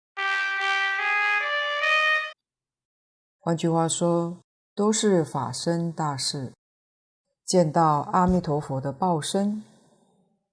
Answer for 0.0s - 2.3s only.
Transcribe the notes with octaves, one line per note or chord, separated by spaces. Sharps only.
G4
G4
G#4
D5
D#5